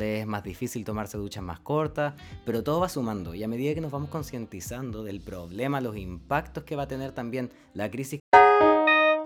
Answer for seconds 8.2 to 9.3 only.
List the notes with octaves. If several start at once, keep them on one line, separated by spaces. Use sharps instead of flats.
G#4 C#5 F#5 A#5
D#4
D#5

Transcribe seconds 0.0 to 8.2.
les es más difícil tomarse duchas más cortas, pero todo va sumando y a medida que nos vamos concientizando del problema, los impactos que va a tener también la crisis